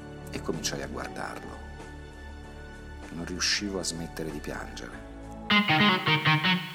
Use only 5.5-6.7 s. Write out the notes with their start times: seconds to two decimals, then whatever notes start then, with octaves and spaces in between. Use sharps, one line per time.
5.52 G#3
5.70 D#3
5.81 G#3
5.89 F#3
6.08 D#3
6.27 D#3
6.46 F#3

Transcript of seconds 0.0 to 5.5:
e cominciai a guardarlo non riuscivo a smettere di piangere.